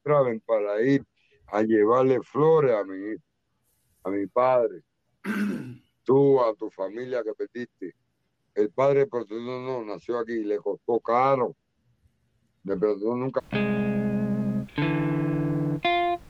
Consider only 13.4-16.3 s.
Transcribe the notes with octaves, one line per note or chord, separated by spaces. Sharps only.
C2 G#3
D3 E3
F4